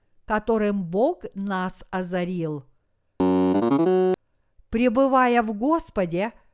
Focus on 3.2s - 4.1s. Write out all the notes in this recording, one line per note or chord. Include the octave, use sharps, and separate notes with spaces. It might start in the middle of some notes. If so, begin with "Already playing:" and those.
Already playing: F#2
G2
A#2
C#3
E3
F#3